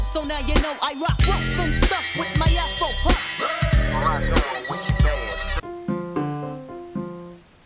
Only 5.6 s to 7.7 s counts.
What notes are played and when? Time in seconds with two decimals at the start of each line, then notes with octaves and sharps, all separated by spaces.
5.63 F4
5.88 F3
6.16 D3
6.43 C4
6.69 F4
6.95 F3